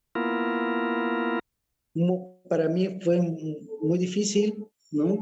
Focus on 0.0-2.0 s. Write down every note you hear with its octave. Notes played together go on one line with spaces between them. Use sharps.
A#3 B3 E4 F4 A#4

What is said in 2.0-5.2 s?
para mí fue muy difícil ¿no?